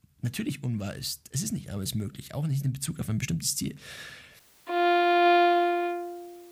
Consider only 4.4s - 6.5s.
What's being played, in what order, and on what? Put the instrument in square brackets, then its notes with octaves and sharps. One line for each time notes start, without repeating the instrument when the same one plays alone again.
[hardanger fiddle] F4